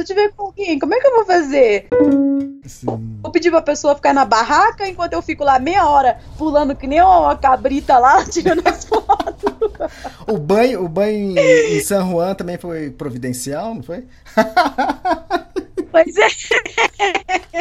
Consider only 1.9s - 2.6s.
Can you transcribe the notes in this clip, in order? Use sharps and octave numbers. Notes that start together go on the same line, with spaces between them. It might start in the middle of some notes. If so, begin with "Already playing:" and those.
B4
D4
C#4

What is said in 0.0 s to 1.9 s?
tiver com alguém, como é que eu vou fazer?